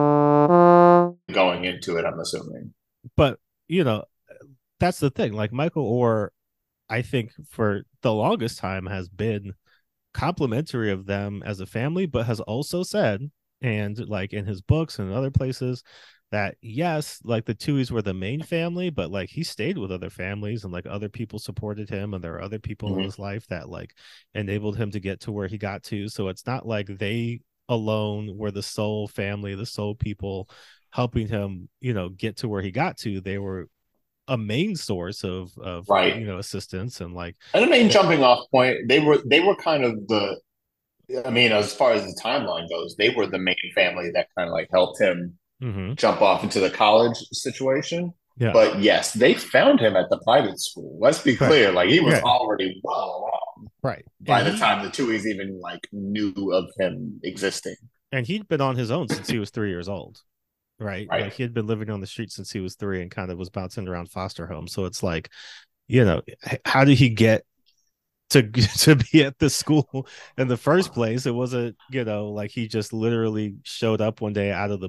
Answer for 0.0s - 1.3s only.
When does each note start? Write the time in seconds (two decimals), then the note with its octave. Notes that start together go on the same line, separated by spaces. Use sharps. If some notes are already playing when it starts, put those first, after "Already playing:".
Already playing: D3
0.48 F3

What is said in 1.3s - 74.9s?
going into it i'm assuming but you know, that's the thing. Like Michael Oher, I think for the longest time has been complimentary of them as a family, but has also said, and like in his books and other places, that yes, like the Tuohys were the main family, but like he stayed with other families and like other people supported him, and there are other people mm-hmm. in his life that like enabled him to get to where he got to. So it's not like they alone were the sole family, the sole people helping him, you know, get to where he got to. They were a main source of of right. you know assistance and like and the main jumping off point. They were they were kind of the. I mean, as far as the timeline goes, they were the main family that kind of like helped him mm-hmm. jump off into the college situation. Yeah. But yes, they found him at the private school. Let's be clear, right. like he was right. already well along. Right. By and the he, time the Tuohys even like knew of him existing. And he'd been on his own since he was three years old right? right? Like he had been living on the street since he was three and kind of was bouncing around foster homes. So it's like, you know, how did he get to to be at the school in the first place? It wasn't, you know, like he just literally showed up one day out of the